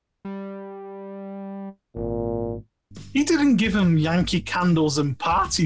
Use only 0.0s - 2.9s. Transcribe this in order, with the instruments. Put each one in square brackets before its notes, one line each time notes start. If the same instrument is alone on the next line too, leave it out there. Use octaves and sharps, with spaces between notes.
[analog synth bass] G3
[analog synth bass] G#1 [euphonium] A#2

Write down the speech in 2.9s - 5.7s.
He didn't give them Yankee candles and party